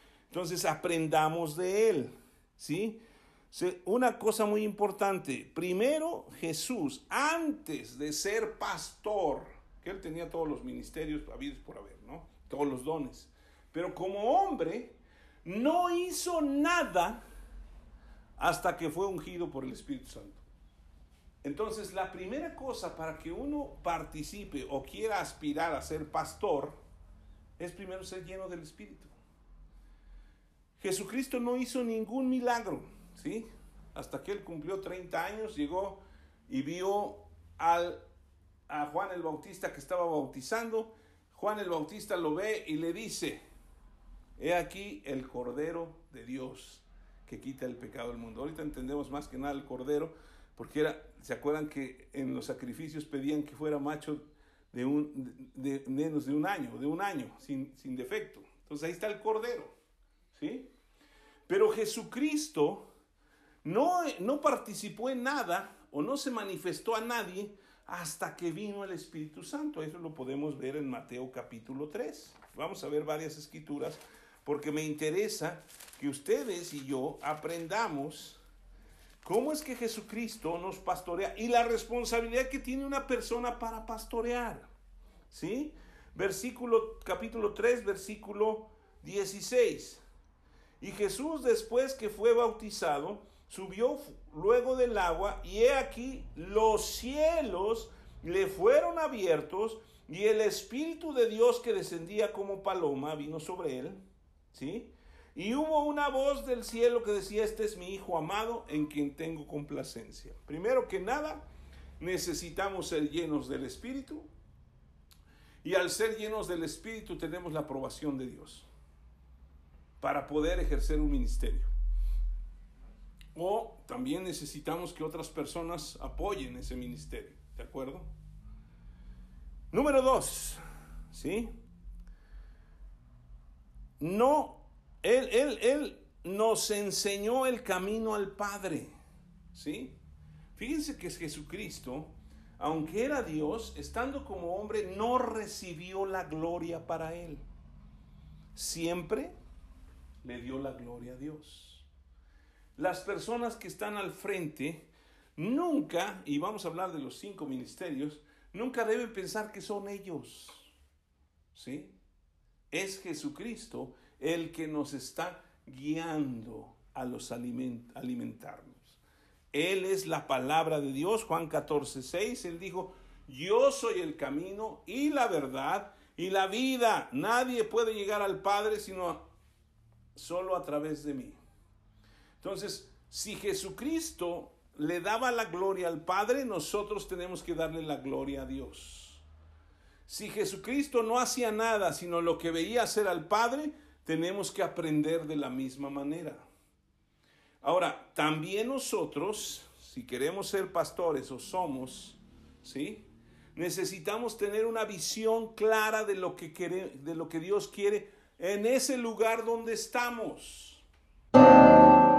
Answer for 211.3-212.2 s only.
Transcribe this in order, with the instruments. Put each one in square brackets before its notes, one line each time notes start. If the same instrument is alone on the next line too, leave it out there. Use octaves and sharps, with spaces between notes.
[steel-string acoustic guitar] D#2 D#3 F#3 C4 D4